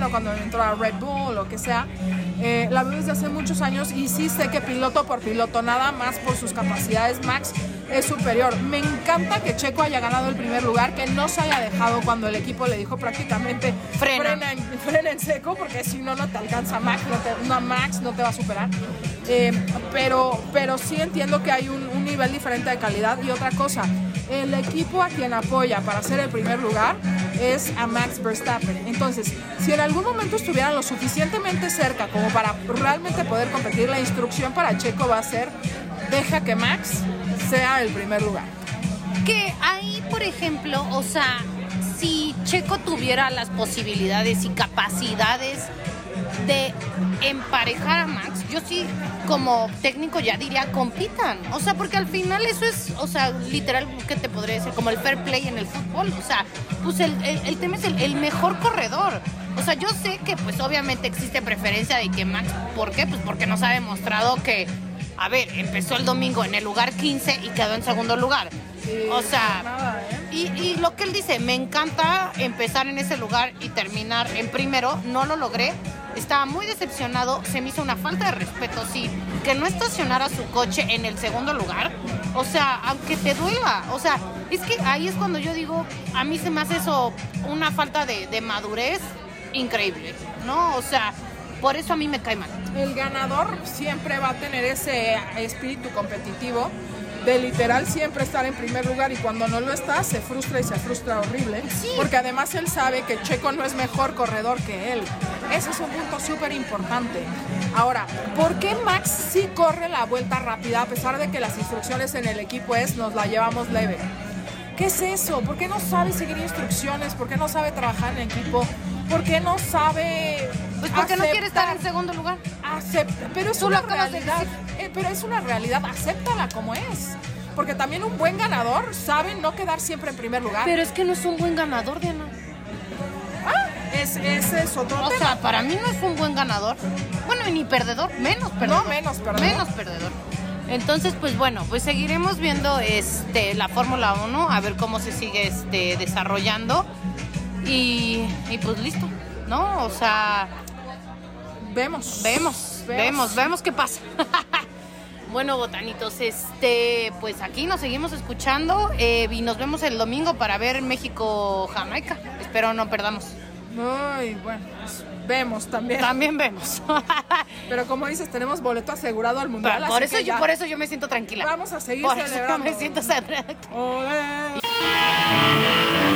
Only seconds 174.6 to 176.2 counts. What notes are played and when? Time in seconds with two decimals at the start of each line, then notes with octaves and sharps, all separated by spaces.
174.64 A#4
174.80 E4 G#4
175.30 A2 D3
175.60 A2 E3
175.94 E2 G2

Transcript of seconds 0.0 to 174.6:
o cuando entró a Red Bull o lo que sea. Eh, la veo desde hace muchos años y sí sé que piloto por piloto, nada más por sus capacidades, Max es superior. Me encanta que Checo haya ganado el primer lugar, que no se haya dejado cuando el equipo le dijo prácticamente Frena. frena en, frena en seco porque si no no te alcanza Max, no, te, no, Max no te va a superar. Eh, pero, pero sí entiendo que hay un, un nivel diferente de calidad y otra cosa, el equipo a quien apoya para ser el primer lugar es a Max Verstappen. Entonces, si en algún momento estuvieran lo suficientemente cerca como para realmente poder competir, la instrucción para Checo va a ser deja que Max sea el primer lugar. Que ahí, por ejemplo, o sea, si Checo tuviera las posibilidades y capacidades de emparejar a Max, yo sí como técnico ya diría compitan. O sea, porque al final eso es, o sea, literal, ¿qué te podría decir? Como el fair play en el fútbol. O sea, pues el, el- tema es el, el mejor corredor. O sea, yo sé que pues obviamente existe preferencia de que Max, ¿por qué? Pues porque nos ha demostrado que, a ver, empezó el domingo en el lugar 15 y quedó en segundo lugar. Sí, O sea, y lo que él dice, me encanta empezar en ese lugar y terminar en primero, no lo logré, estaba muy decepcionado, se me hizo una falta de respeto, sí, que no estacionara su coche en el segundo lugar, o sea, aunque te duela, o sea, es que ahí es cuando yo digo, a mí se me hace eso una falta de, de madurez increíble, ¿no? O sea, por eso a mí me cae mal. El ganador siempre va a tener ese espíritu competitivo de literal siempre estar en primer lugar y cuando no lo está se frustra y se frustra horrible. Sí. Porque además él sabe que Checo no es mejor corredor que él. Ese es un punto súper importante. Ahora, ¿por qué Max sí corre la vuelta rápida a pesar de que las instrucciones en el equipo es nos la llevamos leve? ¿Qué es eso? ¿Por qué no sabe seguir instrucciones? ¿Por qué no sabe trabajar en equipo? ¿Por qué no sabe... Pues porque no quiere estar en segundo lugar. Acepta, pero es Tú una de realidad. eh, pero es una realidad, acéptala como es. Porque también un buen ganador sabe no quedar siempre en primer lugar. Pero es que no es un buen ganador, Diana. Ah, es, ese es otro O tema. sea, para mí no es un buen ganador. Bueno, y ni perdedor, menos perdedor. No, menos perdedor. Menos perdedor. Entonces, pues bueno, pues seguiremos viendo este la Fórmula 1, a ver cómo se sigue este desarrollando. Y, y pues listo, ¿no? O sea, Vemos. vemos, vemos, vemos qué pasa. bueno, botanitos, este, pues aquí nos seguimos escuchando eh, y nos vemos el domingo para ver México-Jamaica. Espero no perdamos. Ay, bueno, pues vemos también. También vemos. Pero como dices, tenemos boleto asegurado al mundial. por, así eso que yo, ya por eso yo me siento tranquila. Vamos a seguir Por eso celebrando. me siento. Olé,